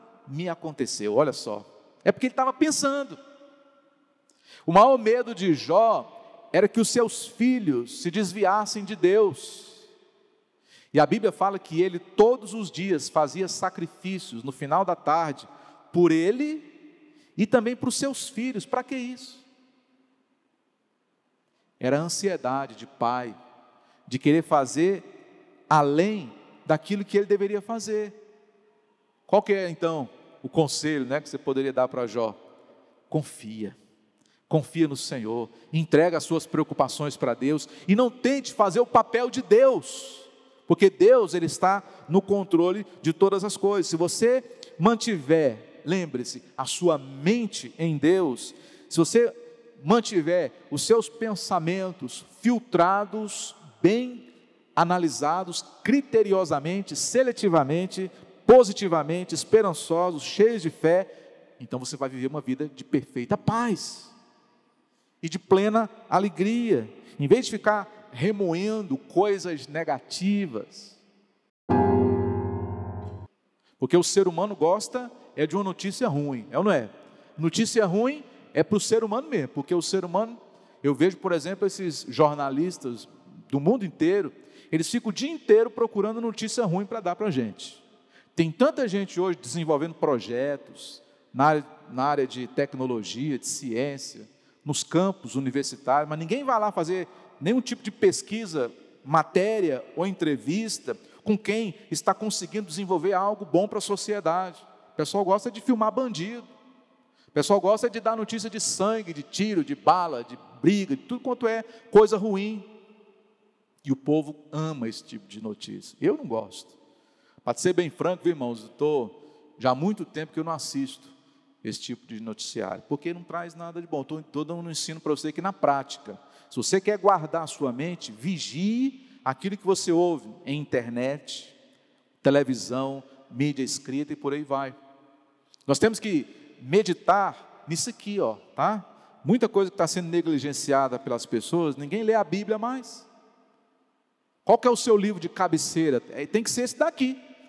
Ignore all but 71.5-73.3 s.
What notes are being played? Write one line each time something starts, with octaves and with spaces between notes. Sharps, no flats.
F#1 E2 G#2 F4 G4 G#5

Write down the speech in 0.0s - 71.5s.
me aconteceu. Olha só. É porque ele estava pensando. O maior medo de Jó era que os seus filhos se desviassem de Deus. E a Bíblia fala que ele todos os dias fazia sacrifícios no final da tarde por ele e também para os seus filhos. Para que isso? Era a ansiedade de pai, de querer fazer além daquilo que ele deveria fazer. Qual que é então o conselho né, que você poderia dar para Jó? Confia. Confia no Senhor, entrega as suas preocupações para Deus e não tente fazer o papel de Deus, porque Deus ele está no controle de todas as coisas. Se você mantiver, lembre-se, a sua mente em Deus, se você mantiver os seus pensamentos filtrados, bem analisados, criteriosamente, seletivamente, positivamente, esperançosos, cheios de fé, então você vai viver uma vida de perfeita paz e de plena alegria, em vez de ficar remoendo coisas negativas,